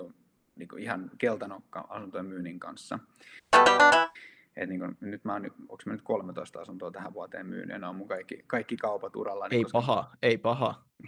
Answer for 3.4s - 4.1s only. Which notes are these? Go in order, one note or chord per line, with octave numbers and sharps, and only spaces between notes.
B2 G3 A3 B3 A4
G3 G4
D4
E3 E4